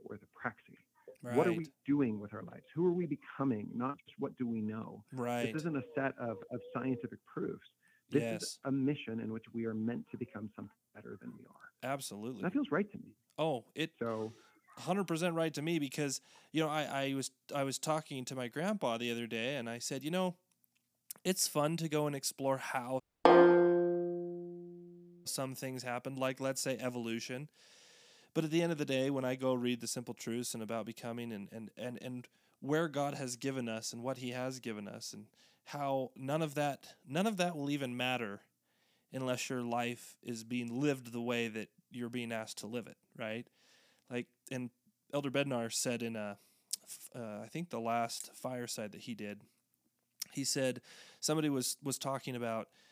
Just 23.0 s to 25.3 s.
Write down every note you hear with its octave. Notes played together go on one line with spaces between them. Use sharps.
F3